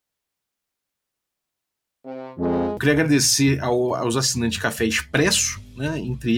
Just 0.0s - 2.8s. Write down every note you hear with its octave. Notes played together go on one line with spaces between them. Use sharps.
C3
F2 G#3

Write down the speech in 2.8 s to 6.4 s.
queria agradecer ao, aos assinantes Café Expresso, né? Entre